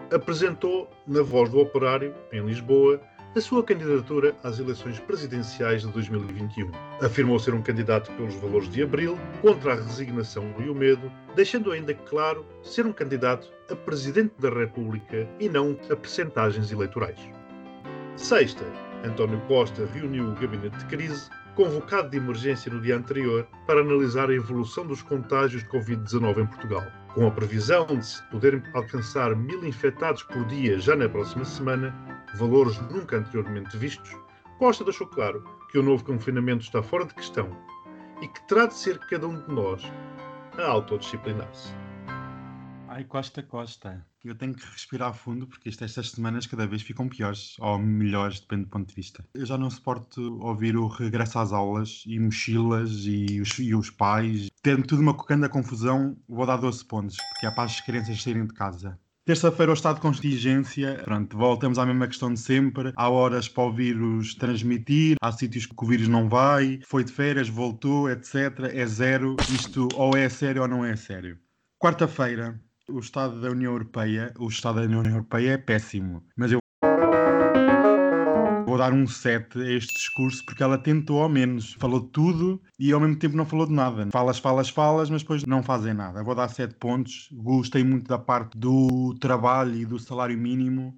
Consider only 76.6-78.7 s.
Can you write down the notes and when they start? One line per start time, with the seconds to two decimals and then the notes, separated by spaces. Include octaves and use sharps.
76.83 D#3 C#4
76.97 E3 E4
77.07 D#3
77.11 E3 D#4
77.26 C#4
77.40 D#4
77.55 C4
77.68 F#3 C#4
77.83 G#3
77.97 F#3
78.11 E3
78.26 D#3
78.35 A3
78.45 G#3